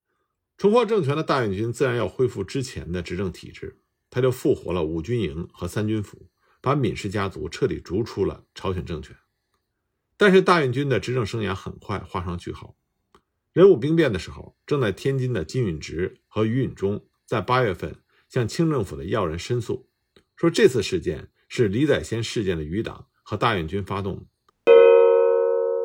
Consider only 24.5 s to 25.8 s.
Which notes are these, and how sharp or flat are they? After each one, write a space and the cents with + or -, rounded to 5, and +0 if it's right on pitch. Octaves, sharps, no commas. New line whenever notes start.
F#4 +0 A#4 +0 C#5 -45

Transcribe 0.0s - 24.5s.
重获政权的大院军自然要恢复之前的执政体制，他就复活了五军营和三军府。把闵氏家族彻底逐出了朝鲜政权，但是大院军的执政生涯很快画上句号。人武兵变的时候，正在天津的金允植和于允中在八月份向清政府的要人申诉，说这次事件是李载先事件的余党和大院军发动的，